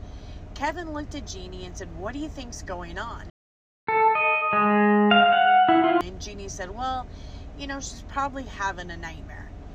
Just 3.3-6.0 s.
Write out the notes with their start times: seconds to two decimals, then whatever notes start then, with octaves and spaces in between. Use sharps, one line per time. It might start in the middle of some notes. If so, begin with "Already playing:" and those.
3.88 A4
4.15 D#5
4.53 G#3
5.11 F5
5.32 F#5
5.69 E4
5.84 F4